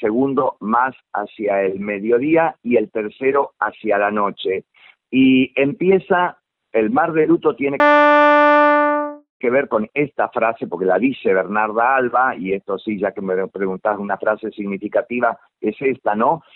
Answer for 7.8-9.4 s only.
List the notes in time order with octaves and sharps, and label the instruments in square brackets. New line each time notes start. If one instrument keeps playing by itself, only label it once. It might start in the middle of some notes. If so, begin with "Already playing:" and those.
Already playing: [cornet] D4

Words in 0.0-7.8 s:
segundo más hacia el mediodía y el tercero hacia la noche. Y empieza, el mar de luto tiene